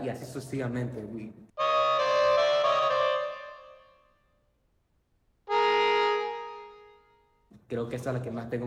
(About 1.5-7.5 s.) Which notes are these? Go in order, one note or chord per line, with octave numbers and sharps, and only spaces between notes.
C#5 D#5
C5 D5
D5 E5
C#5 D#5
C#5
C5 D5
G#4 A#4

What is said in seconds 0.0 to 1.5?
y así sucesivamente. Y